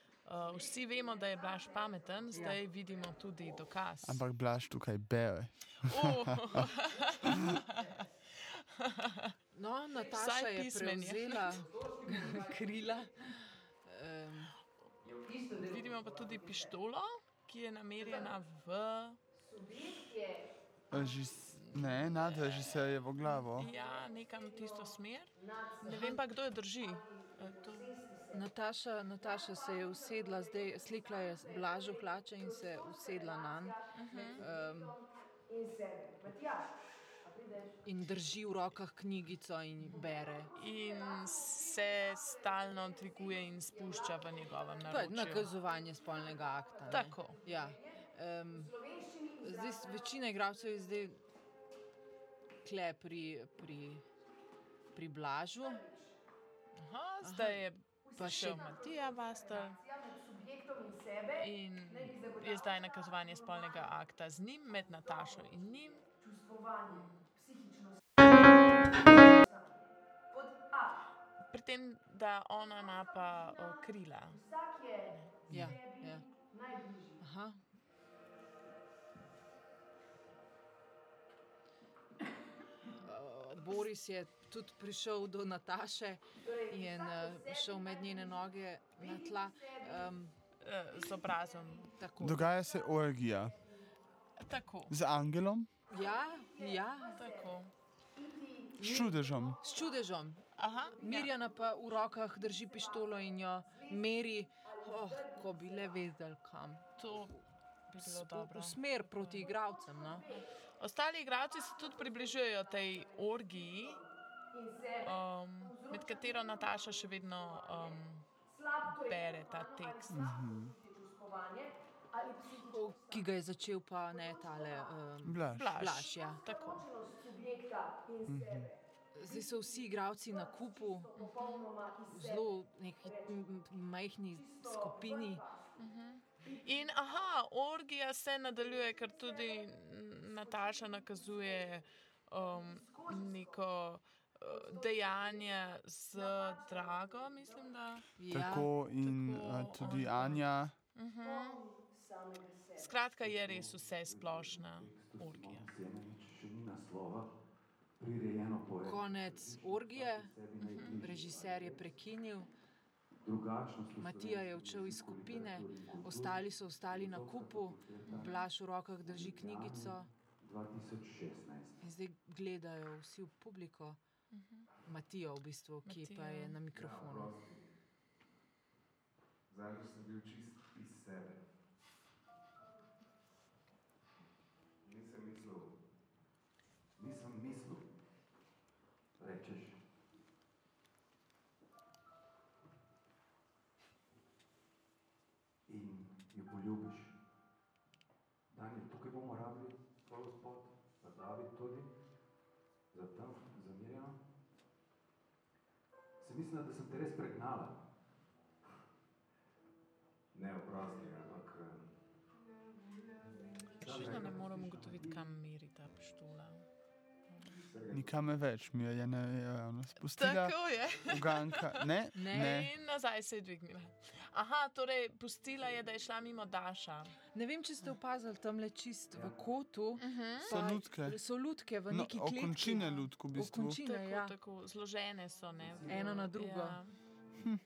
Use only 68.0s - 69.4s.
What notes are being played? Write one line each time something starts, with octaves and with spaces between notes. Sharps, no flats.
C#4
C4
C#4
D#4
C#4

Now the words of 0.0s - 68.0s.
uh, vsi vemo, da je Blaž pameten, zdaj vidimo tudi dokaz. Ampak Blaž tukaj bere. Oh, no, Nataša je pismen je. prevzela krila. Um, Je v istem delu vidimo pa tudi pištolo, ki je namerjena v. Režis, ne, nad režiserjevo glavo. Ja, nekam v tisto smer. Ne vem pa, kdo jo drži. E, To, Nataša, Nataša se je usedla, zdaj slikla je blažo hlače in se usedla na nj. Um, in drži v rokah knjigico in bere. in se stalno dviguje in spušča v njegovem To je naročju. nakazovanje spolnega akta. ne. Tako. Ja. Um, zdaj, večina igralcev je zdaj kle pri, pri, pri Blažu. Aha, zdaj je Pa pa še Matija Vastel in je zdaj nakazovanje spolnega akta z njim, med Natašo in njim.